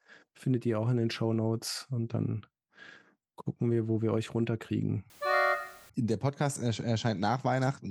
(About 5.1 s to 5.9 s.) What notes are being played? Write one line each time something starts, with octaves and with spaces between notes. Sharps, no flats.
F#4 D5 D#5 F5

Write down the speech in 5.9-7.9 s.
Der Podcast erscheint nach Weihnachten.